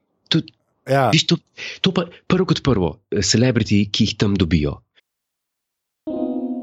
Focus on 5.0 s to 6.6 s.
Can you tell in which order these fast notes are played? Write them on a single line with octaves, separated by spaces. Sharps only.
D#4 C4 F4 B3